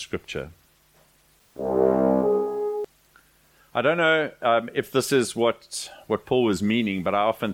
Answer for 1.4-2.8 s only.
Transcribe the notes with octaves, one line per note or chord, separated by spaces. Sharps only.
C2
G#4